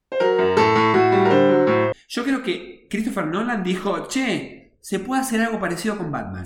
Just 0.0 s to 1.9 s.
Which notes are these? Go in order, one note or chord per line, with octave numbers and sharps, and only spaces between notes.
C5
F#3 A#4
F#2
A2 A4
A2
A2 F#4
G3
A#4
D3 C5
F#3
A2